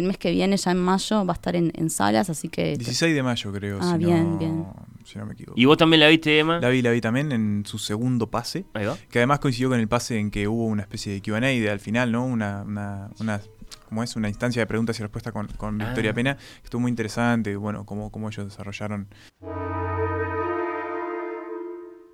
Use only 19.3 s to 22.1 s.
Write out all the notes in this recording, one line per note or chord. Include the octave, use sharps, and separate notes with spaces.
F#2 D#4 E4 A4
F4